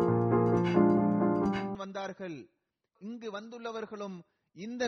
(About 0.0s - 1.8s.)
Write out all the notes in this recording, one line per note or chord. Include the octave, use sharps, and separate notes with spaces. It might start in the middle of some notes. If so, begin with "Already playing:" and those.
Already playing: F3 A#3 F4 G#4
A#2
F3 A#3 F4 G#4
F3
G#3 D4 F4
F3
G#3 D4 F4
G3